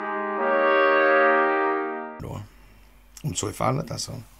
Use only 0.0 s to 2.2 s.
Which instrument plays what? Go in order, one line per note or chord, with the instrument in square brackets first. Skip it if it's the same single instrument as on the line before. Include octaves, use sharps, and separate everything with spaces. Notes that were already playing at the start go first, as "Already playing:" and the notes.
Already playing: [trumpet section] G#3 D#4 G4
A#3 D#4 G4 C#5